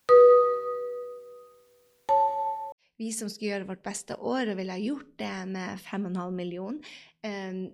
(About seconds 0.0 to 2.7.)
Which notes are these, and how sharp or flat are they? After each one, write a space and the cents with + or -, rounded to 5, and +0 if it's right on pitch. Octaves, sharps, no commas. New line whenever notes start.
G4 -30 B4 -15 D#6 +0
C#5 +0 A5 +0